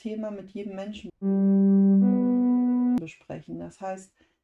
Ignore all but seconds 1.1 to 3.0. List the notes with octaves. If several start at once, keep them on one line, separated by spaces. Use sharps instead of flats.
G3
B3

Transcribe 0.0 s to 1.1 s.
Thema mit jedem Menschen